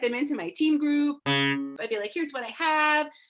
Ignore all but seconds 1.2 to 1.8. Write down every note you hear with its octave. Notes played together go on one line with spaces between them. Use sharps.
C#3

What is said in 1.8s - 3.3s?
I'd be like, here's what I have.